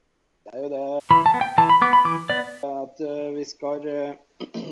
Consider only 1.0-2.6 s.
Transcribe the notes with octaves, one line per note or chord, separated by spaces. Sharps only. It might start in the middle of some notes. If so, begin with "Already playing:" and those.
E3 B5
A5
B3
G5
E3 A5
B5
B3 D6
B5
E3 D6
B3 D5